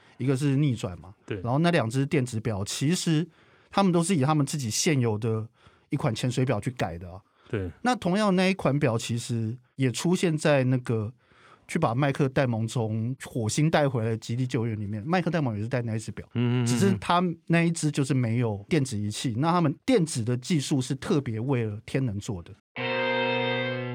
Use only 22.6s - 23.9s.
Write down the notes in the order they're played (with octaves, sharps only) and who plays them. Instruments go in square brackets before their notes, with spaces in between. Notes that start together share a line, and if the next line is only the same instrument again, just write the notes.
[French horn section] D2 C5 [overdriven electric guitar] B2 [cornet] A#4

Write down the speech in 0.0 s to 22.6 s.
一个是逆转嘛，对。然后那两只电子表其实他们都是以他们自己现有的一款潜水表去改的啊。对。那同样那一款表其实也出现在那个。去把麦克戴蒙从火星带回来的《极地救援》里面，麦克戴蒙也是戴那一只表，嗯，嗯，只是他那一只就是没有电子仪器。那他们电子的技术是特别为了天能做的。